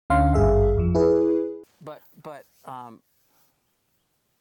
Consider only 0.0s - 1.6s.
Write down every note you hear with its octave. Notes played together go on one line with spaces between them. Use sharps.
D2 D3 C#4 F5 C6
G#1 G2 G#4 E5 F5
C2 F2 F3
E4 G#4 B4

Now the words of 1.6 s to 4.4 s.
but but um,